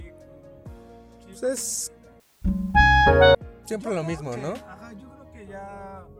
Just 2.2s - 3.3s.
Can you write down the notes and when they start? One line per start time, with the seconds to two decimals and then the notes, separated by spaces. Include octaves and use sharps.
2.44 F#3 G#3
2.75 C2 D4 G#5
3.06 E2 C#3 D#4 A#4
3.20 F#5